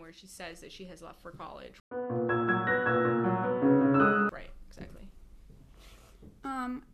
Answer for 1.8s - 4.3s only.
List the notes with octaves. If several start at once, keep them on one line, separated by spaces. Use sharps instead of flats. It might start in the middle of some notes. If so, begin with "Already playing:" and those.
B3
A#2
A#2 E6 G#6
F#3 E6 G#6
B3 F#6 A#6
A#2 E6 G#6
A#2
F#3
B3
C#3
C#3
E6
G#3 D#6 F#6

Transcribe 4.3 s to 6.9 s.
Right, exactly. um,